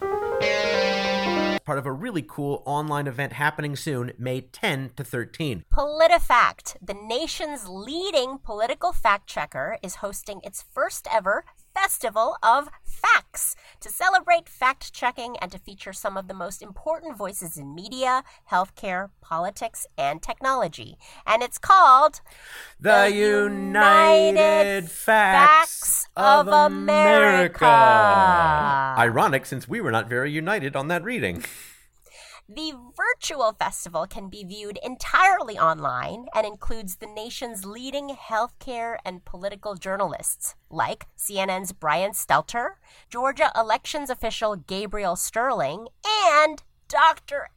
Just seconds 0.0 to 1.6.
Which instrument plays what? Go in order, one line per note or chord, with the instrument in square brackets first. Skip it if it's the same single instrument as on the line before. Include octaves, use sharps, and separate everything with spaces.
[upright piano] G4
G#4
A#4
C5
[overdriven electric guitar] G#3 [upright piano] C#5
[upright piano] A#4
[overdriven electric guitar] G3 [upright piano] C5
[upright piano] C5
F4
D#4